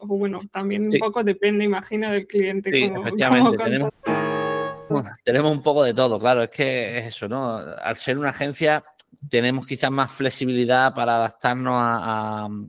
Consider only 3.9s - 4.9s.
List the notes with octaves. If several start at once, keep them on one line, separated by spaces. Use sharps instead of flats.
A2 D#3 G#4 A#4 C#5 G#5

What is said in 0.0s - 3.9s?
O bueno, también un poco depende, imagino, del cliente. Sí, efectivamente,